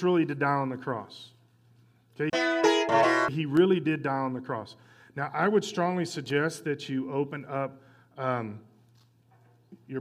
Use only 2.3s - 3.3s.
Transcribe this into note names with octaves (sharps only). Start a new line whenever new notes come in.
B3 E4
E4 G#4 A#4
A2 C#3
B2 E4 F4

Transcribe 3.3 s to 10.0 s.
he really did die on the cross. Now, I would strongly suggest that you open up um, your